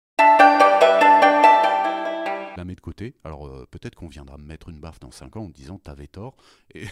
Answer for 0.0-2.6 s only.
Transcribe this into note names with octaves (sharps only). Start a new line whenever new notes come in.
D4 E5 A5
D4 D5 G5
G3 D5 G5
G3 B4 E5
D4 E5 A5
D4 D5 G5
G3 E5 A5
G3 D5 G5
E4
E4
G3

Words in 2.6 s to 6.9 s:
la mets de côté. Alors euh, peut-être qu'on viendra me mettre une baffe dans 5 ans en disant t'avais tort, et